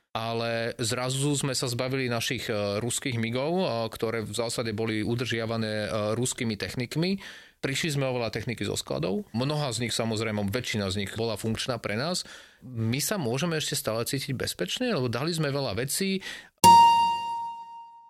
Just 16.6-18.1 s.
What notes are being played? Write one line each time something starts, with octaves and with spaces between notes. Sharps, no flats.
A#5